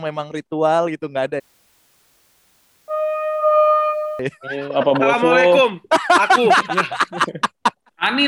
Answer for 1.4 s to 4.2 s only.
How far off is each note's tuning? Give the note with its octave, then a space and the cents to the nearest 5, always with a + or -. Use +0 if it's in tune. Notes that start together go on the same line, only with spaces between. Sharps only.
D#5 -10
D#5 -35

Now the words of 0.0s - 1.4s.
memang ritual gitu nggak ada